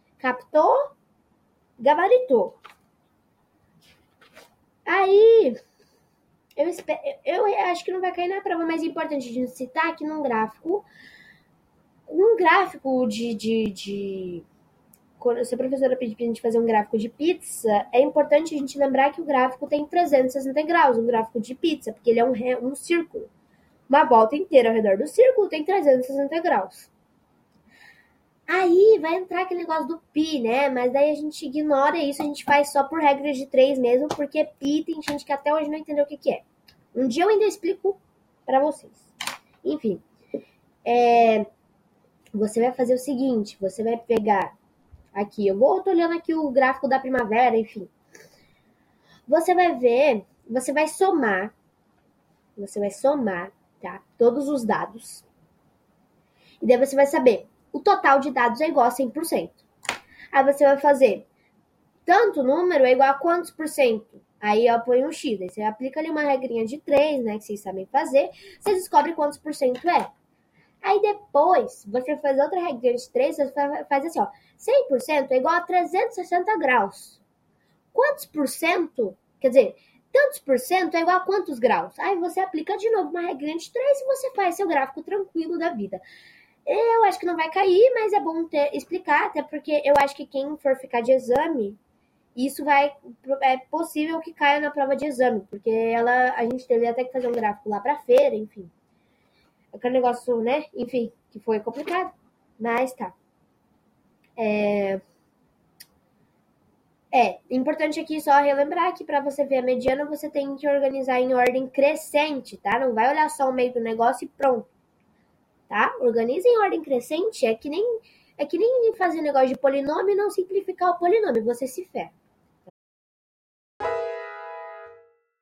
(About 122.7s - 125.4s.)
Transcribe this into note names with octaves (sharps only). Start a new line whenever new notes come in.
G#4 A#4 B4 E5